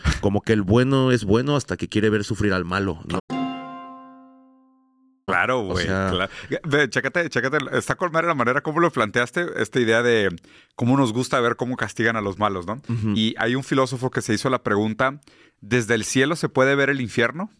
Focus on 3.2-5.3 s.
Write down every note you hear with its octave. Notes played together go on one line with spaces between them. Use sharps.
C4 F5